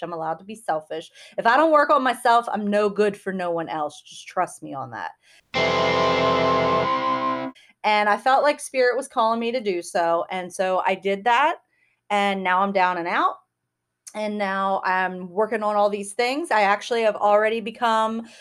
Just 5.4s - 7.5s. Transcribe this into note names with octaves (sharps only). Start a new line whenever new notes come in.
F2 C3 E3 C4 E4 C6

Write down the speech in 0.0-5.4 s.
I'm allowed to be selfish. If I don't work on myself, I'm no good for no one else. Just trust me on that.